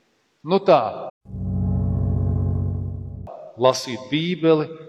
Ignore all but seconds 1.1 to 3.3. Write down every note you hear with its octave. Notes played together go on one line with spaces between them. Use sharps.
F#1 B1